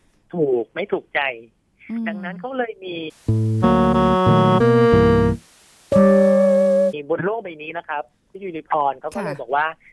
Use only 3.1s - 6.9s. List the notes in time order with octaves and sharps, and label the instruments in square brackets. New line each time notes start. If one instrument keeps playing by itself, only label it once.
[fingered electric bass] A2
[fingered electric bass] D2 A#3 [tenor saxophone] F#3
[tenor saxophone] F#3
[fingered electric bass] A#2 D#3 A3
[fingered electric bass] B2 [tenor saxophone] A#3
[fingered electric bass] B1 G2 E3
[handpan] G3 D5 [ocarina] C#5